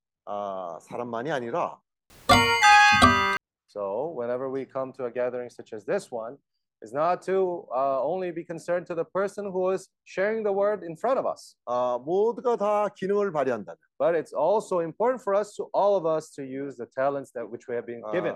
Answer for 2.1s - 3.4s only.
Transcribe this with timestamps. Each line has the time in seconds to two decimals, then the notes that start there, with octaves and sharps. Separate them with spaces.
2.30 A#4 D5 F5 B5 C#6 C7 F#7
2.62 G#5 D#6 G6 B6
3.02 G3 E5 D6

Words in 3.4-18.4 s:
So, whenever we come to a gathering such as this one, is not to uh, only be concerned to the person who is sharing the word in front of us, 아, 모두가 다 기능을 발휘한다면 but it's also important for us to all of us to use the talents that which we have been given.